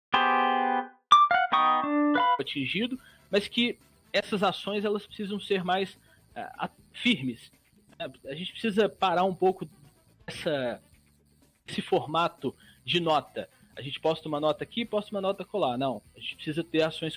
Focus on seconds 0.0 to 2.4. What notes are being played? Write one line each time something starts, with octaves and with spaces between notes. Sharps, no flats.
B3 G4 G#4 C5
D6
F5 F#5
B3 D#4 G5 C#6 D#6
D4
B4 F5 B5